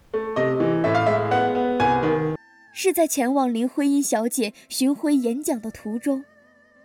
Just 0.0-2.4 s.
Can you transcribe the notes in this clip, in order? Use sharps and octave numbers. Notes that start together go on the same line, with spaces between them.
A3
C3 D#5
E3
A2 E5
F5
G#3 E5
B3 F#5
B3
C2 G#5
D#3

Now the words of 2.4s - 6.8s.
是在前往林徽因小姐巡回演讲的途中。